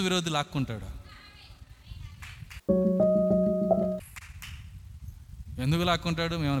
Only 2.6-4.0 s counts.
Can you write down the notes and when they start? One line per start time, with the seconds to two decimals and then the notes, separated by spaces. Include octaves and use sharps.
2.69 F#3 C#5
2.85 F#3
3.00 F#3 D#5
3.15 F#3
3.30 F#3 D#5
3.46 F#3
3.61 F#3
3.71 E5
3.77 F#3 D#5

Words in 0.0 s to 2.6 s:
విరోధి లాక్కుంటాడు.